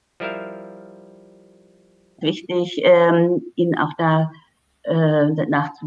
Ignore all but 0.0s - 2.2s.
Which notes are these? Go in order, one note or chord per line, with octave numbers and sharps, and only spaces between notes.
F3 G3 E4 A#4 E5 F5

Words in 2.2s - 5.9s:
wichtig, ähm, ihn auch da äh, danach zu